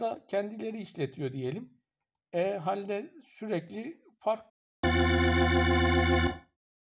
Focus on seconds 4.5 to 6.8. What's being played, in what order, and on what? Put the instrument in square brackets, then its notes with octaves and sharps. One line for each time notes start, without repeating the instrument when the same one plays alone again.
[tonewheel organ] E2 C4 F4 F#5 A6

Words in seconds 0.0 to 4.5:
da kendileri işletiyor diyelim. E halde sürekli park